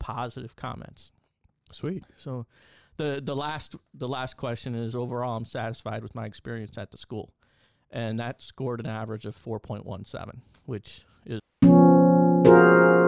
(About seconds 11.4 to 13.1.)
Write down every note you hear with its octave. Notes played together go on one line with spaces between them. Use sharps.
F3 B3 C#4
F4 F#4 G#4 A#4 C5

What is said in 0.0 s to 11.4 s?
positive comments. Sweet. So the the last the last question is overall I'm satisfied with my experience at the school. And that scored an average of 4.17, which is